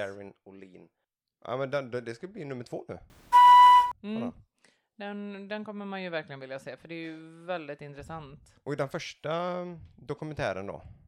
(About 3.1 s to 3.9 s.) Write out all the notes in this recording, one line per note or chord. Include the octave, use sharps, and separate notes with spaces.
B5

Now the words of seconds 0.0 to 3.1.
han. Darin Olin. Ja men den, den, det ska bli nummer två nu.